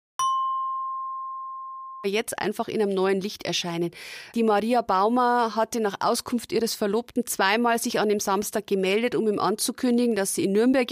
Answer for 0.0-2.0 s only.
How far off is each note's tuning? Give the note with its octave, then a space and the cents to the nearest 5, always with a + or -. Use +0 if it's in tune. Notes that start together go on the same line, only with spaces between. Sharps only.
C6 +20